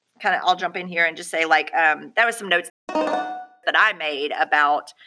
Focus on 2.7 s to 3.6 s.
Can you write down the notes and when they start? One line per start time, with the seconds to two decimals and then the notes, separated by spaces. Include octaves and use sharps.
2.89 F#4
2.95 D#4
3.01 C5
3.07 D4
3.13 F#5